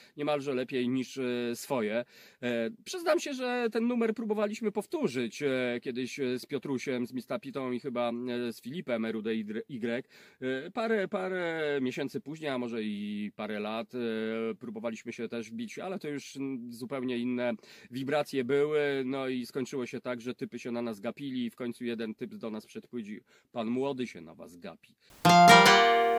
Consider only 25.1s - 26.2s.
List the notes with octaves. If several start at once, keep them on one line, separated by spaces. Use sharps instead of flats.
F3 F5
G3 A#4 F5
A#3 F4 G4 D5 F#5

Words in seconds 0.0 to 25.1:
niemalże lepiej niż swoje. Przyznam się, że ten numer próbowaliśmy powtórzyć kiedyś z Piotrusiem, z Mistapitą i chyba z Filipem RUDY. E, Parę, parę miesięcy później, a może i parę lat, próbowaliśmy się też bić, ale to już zupełnie inne wibracje były, no i skończyło się tak, że typy się na nas gapili i w końcu jeden typ do nas przedpłydził, pan młody się na was gapi.